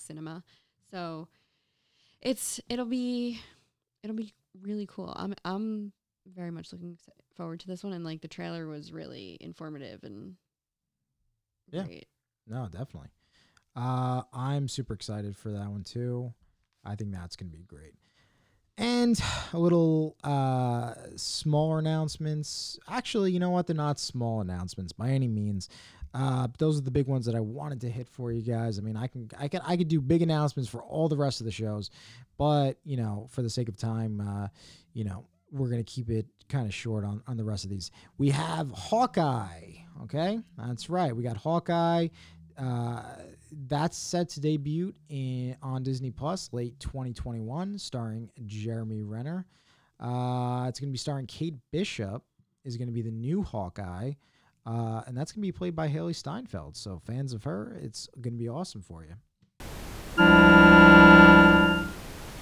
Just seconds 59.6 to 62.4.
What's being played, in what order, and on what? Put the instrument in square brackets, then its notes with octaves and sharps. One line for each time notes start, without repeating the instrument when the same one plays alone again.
[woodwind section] C#2 F3 G3 D4 E4 F6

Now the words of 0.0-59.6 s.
cinema. So it's it'll be it'll be really cool. I'm I'm very much looking forward to this one, and like the trailer was really informative and Yeah. great. No, definitely. Uh, I'm super excited for that one too. I think that's going to be great. And a little uh, smaller announcements. Actually, you know what? They're not small announcements by any means. Uh, those are the big ones that I wanted to hit for you guys. I mean, I can, I can, I could do big announcements for all the rest of the shows, but you know, for the sake of time, uh, you know, we're gonna keep it kind of short on on the rest of these. We have Hawkeye. Okay, that's right. We got Hawkeye uh, that's set to debut in on Disney Plus late 2021, starring Jeremy Renner. Uh, it's going to be starring Kate Bishop. Is going to be the new Hawkeye, uh, and that's going to be played by Hailee Steinfeld. So fans of her, it's going to be awesome for you.